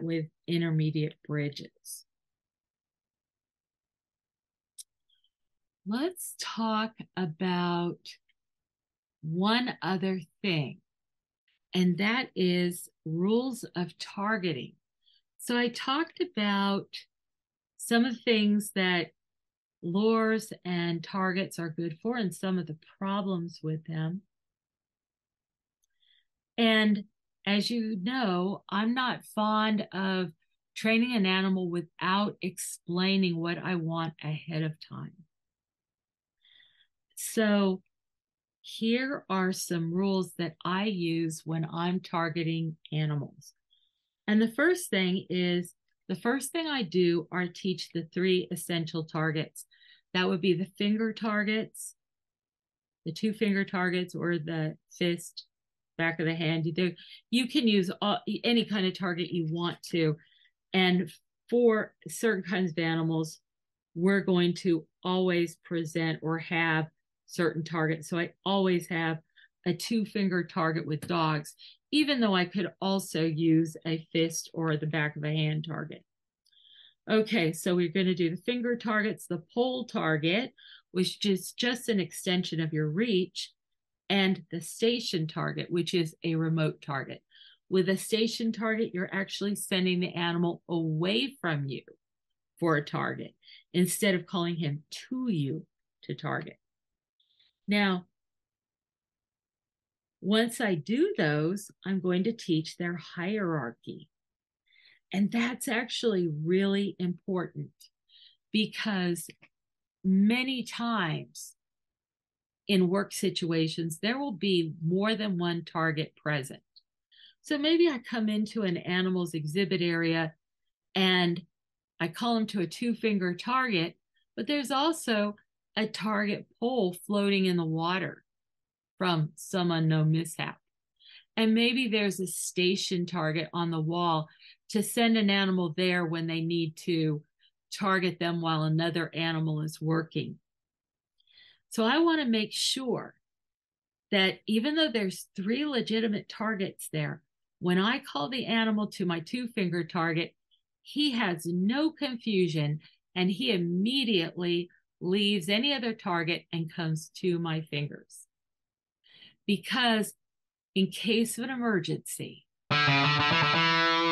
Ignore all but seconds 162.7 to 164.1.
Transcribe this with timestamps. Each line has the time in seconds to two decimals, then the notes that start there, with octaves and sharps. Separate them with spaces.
162.72 D3
162.88 C#3
163.03 D3
163.20 D3
163.32 E3
163.43 D3
163.55 E3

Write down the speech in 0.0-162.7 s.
with intermediate bridges. Let's talk about one other thing, and that is rules of targeting. So I talked about some of the things that lures and targets are good for and some of the problems with them. And as you know, I'm not fond of training an animal without explaining what I want ahead of time. So here are some rules that I use when I'm targeting animals. And the first thing is the first thing I do are teach the three essential targets. That would be the finger targets, the two finger targets, or the fist, back of the hand. You you can use all, any kind of target you want to. And for certain kinds of animals, we're going to always present or have certain targets. So I always have a two finger target with dogs, even though I could also use a fist or the back of a hand target. Okay, so we're going to do the finger targets, the pole target, which is just an extension of your reach, and the station target, which is a remote target. With a station target, you're actually sending the animal away from you for a target instead of calling him to you to target. Now, once I do those, I'm going to teach their hierarchy. And that's actually really important because many times in work situations, there will be more than one target present. So maybe I come into an animal's exhibit area and I call them to a two finger target, but there's also a target pole floating in the water from some unknown mishap. And maybe there's a station target on the wall to send an animal there when they need to target them while another animal is working. So I want to make sure that even though there's three legitimate targets there, when I call the animal to my two finger target, he has no confusion and he immediately leaves any other target and comes to my fingers. Because in case of an emergency,